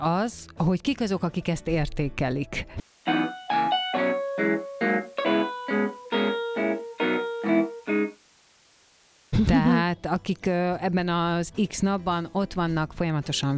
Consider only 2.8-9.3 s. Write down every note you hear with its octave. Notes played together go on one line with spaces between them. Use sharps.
F#2 E3 B3 D#4 F#5
C#3 E3 A#3 G#5
F#5
B2 F#3 C#4 C#5
F#2 E3 G#3
G#2 F#3 A#3
C#5
C#3 G#3 B3 E4 B4
B2 G#3 C#4
B2 G#3 C#4 A#4
A#2 G#3 C#4 E4
B2 F#3 B3 D#4 A#4
G#2 E3 B3 E4
C#3 G#3 D#4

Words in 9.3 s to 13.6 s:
Tehát akik ebben az X napban ott vannak, folyamatosan